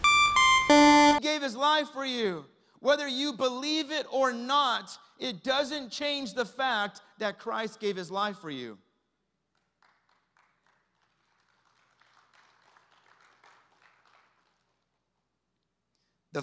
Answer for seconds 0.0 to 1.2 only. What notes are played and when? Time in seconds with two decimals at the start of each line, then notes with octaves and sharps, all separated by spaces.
0.04 D6
0.36 C6
0.70 D4